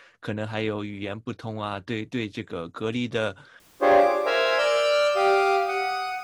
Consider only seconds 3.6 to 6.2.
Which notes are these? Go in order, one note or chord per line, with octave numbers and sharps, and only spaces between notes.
D4 F4 G4 G#4 C5 C#5
D6
A#4 C5 E5 G#5 A#5
D5 E6 F6 G6
G4 F5 D6 D#6
F#5 D#6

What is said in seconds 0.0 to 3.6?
可能还有语言不通啊，对对，这个隔离的